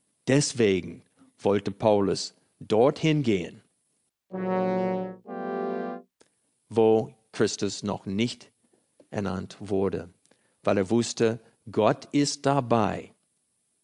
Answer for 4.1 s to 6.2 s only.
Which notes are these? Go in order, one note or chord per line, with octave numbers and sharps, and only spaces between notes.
A#1 A#2 D3 F#3
F#3 G3 A3 B3 F4 G4